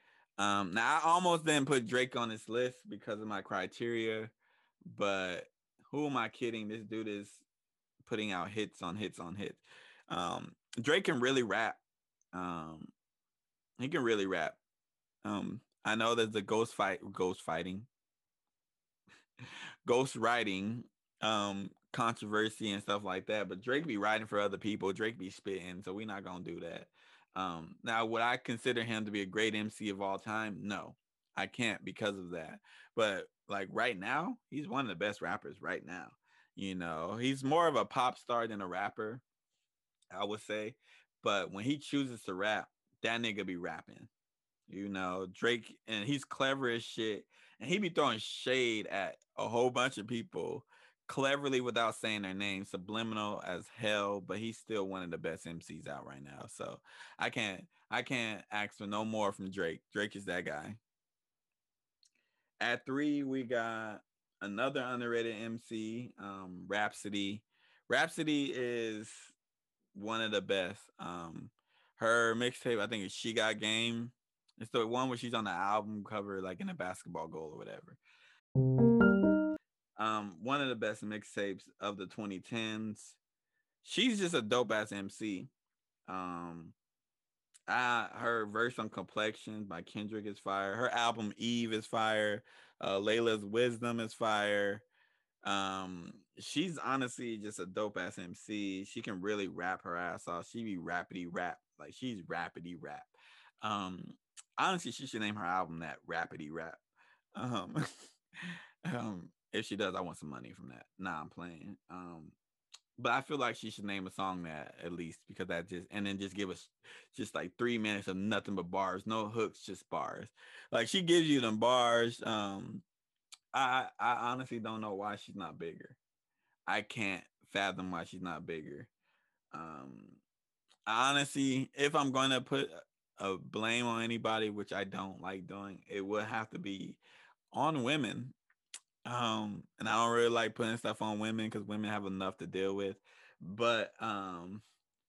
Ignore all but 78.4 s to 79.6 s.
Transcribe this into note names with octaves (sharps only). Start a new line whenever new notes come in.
C3
A#3
G3 F6
D#4